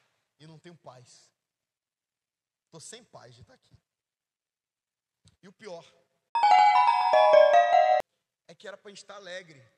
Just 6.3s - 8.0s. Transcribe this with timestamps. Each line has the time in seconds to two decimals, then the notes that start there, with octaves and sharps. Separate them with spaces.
6.35 A#5
6.43 G#5
6.51 F#5
6.59 G#5
6.75 B5
6.87 A#5
7.01 A#5
7.13 D#5
7.33 D5
7.53 F5
7.73 F#5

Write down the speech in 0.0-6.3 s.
e não tenho paz. Estou sem paz de estar aqui. E o pior